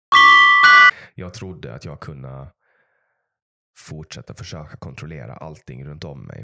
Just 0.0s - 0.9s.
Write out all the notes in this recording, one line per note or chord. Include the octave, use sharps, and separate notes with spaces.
C#6 D6 B6 G7
D6 F#6 B6 F#7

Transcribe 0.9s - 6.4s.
Jag trodde att jag kunde fortsätta försöka kontrollera allting runt om mig.